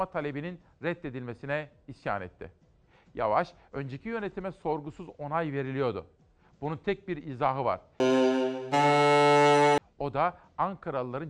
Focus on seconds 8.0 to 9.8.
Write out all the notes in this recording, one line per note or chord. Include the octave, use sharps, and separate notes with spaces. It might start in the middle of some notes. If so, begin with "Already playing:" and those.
Already playing: C3
D3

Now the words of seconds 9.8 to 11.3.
O da Ankaralıların